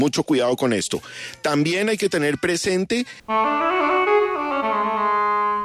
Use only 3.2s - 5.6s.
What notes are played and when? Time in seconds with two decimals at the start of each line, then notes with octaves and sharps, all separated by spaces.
3.29 A3
3.45 D4
3.61 E4
3.71 F#4
3.81 D4
3.90 F#4
4.07 G#4
4.21 F#4
4.36 D4
4.52 C#4
4.63 A3
4.72 G#3
4.83 A3
4.97 G#3